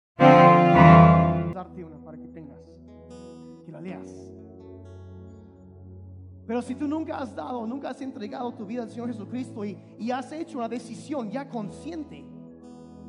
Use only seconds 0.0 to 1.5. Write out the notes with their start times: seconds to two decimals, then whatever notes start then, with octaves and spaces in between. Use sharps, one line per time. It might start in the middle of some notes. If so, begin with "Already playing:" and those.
0.20 D3 F3 C4 F4
0.72 F2 E3 G3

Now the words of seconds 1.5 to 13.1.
darte una para que tengas, que la leas. Pero si tú nunca has dado, nunca has entregado tu vida al Señor Jesucristo y, y has hecho una decisión ya consciente,